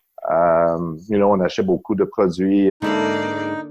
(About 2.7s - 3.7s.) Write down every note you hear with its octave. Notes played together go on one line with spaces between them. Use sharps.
G#2 D3 A#3 D#4 E4 D5 B5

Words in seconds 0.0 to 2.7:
Euh, you know, on achète beaucoup de produits.